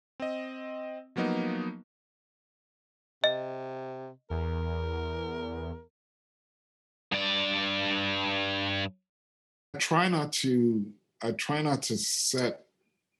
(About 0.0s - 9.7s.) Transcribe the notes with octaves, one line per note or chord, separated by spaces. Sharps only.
C4 D#5
F3 F#3 A#3 B3 D#4
C3 D#5
E2 A#4
G2 D5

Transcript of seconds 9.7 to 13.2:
try not to. I try not to set